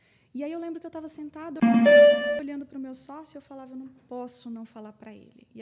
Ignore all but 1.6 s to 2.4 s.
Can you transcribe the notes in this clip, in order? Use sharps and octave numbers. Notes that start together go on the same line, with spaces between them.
A#3
A#3
D5